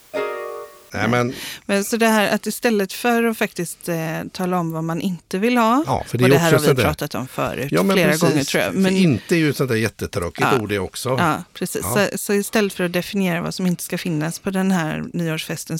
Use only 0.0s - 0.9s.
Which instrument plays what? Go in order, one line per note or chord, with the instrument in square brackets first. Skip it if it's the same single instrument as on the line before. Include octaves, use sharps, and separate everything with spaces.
[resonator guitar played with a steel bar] F#4 G#4 A#4 D5 D#5